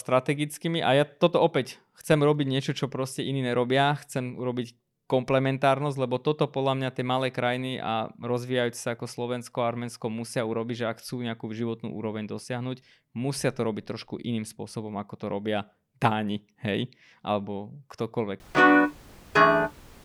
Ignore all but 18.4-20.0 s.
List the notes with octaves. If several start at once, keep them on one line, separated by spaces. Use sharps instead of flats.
F#3 B3 D4 F#4 B4
F#2 E3 A3 D4 G#4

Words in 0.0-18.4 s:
strategickými a ja toto opäť chcem robiť niečo, čo proste iní nerobia, chcem urobiť komplementárnosť, lebo toto podľa mňa tie malé krajiny a rozvíjajúce sa ako Slovensko a Arménsko musia urobiť, že ak chcú nejakú životnú úroveň dosiahnuť, musia to robiť trošku iným spôsobom, ako to robia Dáni, hej? Alebo ktokoľvek,